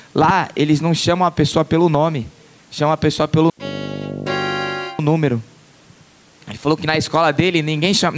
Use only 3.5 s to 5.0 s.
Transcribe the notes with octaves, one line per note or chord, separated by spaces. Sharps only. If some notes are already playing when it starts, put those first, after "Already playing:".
G1 C#4
C#4 F4 F#4 C#5 D5 G5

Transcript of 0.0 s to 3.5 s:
Lá, eles não chamam a pessoa pelo nome, chamam a pessoa pelo